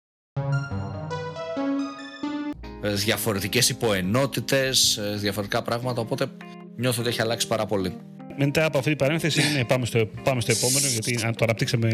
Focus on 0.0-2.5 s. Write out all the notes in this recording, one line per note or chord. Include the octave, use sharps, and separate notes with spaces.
C#3
F6
G2
D#3
B4
E5
C#4
D#6
A6
D4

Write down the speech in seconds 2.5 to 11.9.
ε, διαφορετικές υποενότητες, ε, διαφορετικά πράγματα, οπότε νιώθω ότι έχει αλλάξει πάρα πολύ. Μετά από αυτή την παρένθεση είναι, πάμε, στο, πάμε στο επόμενο, γιατί αν το αναπτύξαμε